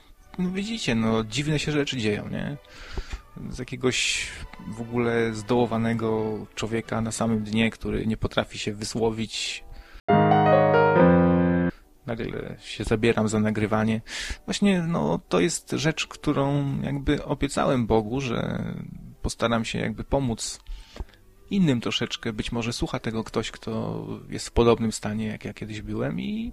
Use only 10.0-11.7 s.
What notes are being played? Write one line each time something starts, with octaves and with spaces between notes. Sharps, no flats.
G#2 D#3 F5
F#5
D#5
C#5
A#4
F2 F3 B4